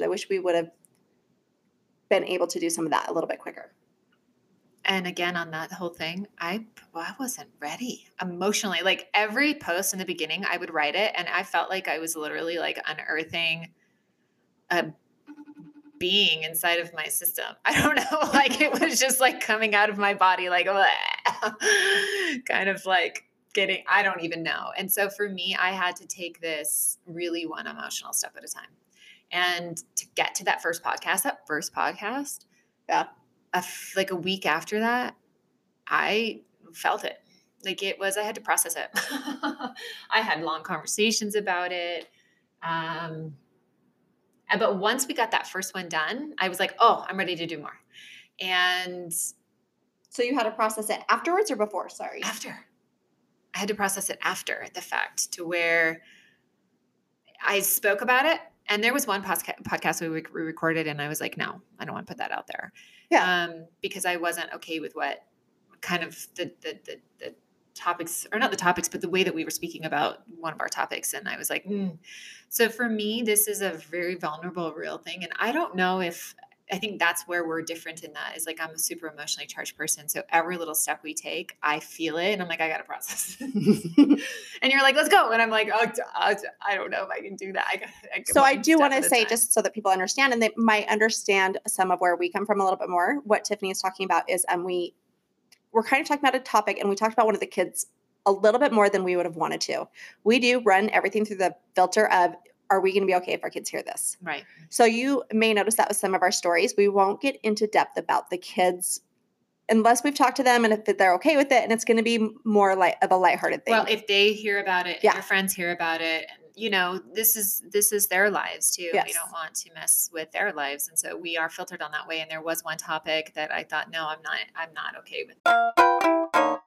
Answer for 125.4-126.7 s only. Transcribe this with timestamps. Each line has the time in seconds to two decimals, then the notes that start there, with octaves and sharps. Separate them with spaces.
125.46 A#3 B3 F5
125.77 F4 B4 G5
126.01 E4 G4
126.34 D3 A#3 D#4 C#5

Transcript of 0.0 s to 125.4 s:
I wish we would have been able to do some of that a little bit quicker. and again on that whole thing, I well, I wasn't ready emotionally. Like every post in the beginning, I would write it, and I felt like I was literally like unearthing a being inside of my system. I don't know, like it was just like coming out of my body, like kind of like getting. I don't even know. And so for me, I had to take this really one emotional step at a time, and to get to that first podcast, that first podcast, Yeah. a f- like a week after that, I felt it. Like it was, I had to process it. I had long conversations about it. Um, and- but once we got that first one done, I was like, oh, I'm ready to do more. And So you had to process it afterwards or before? Sorry. after, I had to process it after the fact to where I spoke about it. And there was one posca- podcast we, we recorded, and I was like, no, I don't want to put that out there. Yeah. Um, because I wasn't okay with what kind of the, the, the, the topics, or not the topics, but the way that we were speaking about one of our topics. And I was like, mm. so for me, this is a very vulnerable, real thing. And I don't know if, I think that's where we're different in that is like I'm a super emotionally charged person. So every little step we take, I feel it and I'm like, I gotta process. and you're like, let's go. And I'm like, oh, d- I don't know if I can do that. I, got- I so I do want to say, time. just so that people understand and they might understand some of where we come from a little bit more, what Tiffany is talking about is um, we we're kind of talking about a topic and we talked about one of the kids a little bit more than we would have wanted to. We do run everything through the filter of are we going to be okay if our kids hear this? right. So you may notice that with some of our stories, we won't get into depth about the kids unless we've talked to them and if they're okay with it and it's going to be more like of a lighthearted thing. Well, if they hear about it, Yeah. your friends hear about it, you know, this is this is their lives too. We don't want to mess with their lives, and so we are filtered on that way. And there was one topic that I thought, no, I'm not, I'm not okay with